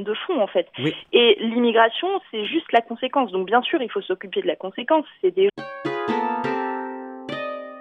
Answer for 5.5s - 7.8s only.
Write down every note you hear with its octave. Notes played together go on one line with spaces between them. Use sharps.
C#5 G5
F4 G#4 B4
A#3 B3 A4 A#4
C4 G4 A4 A#4
D5 D#5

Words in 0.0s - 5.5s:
de fond en fait. Et l'immigration, c'est juste la conséquence. Donc bien sûr, il faut s'occuper de la conséquence. C'est des